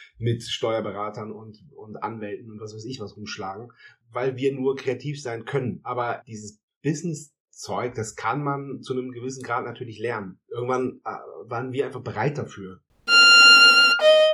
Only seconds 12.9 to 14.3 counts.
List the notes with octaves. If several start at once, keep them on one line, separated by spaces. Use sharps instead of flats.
F6
D#5